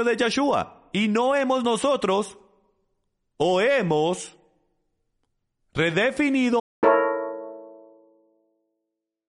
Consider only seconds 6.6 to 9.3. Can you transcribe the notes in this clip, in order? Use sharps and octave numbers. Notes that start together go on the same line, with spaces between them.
E4 A4 A#4 C#5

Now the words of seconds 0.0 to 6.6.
de Yeshua. Y no hemos nosotros o hemos redefinido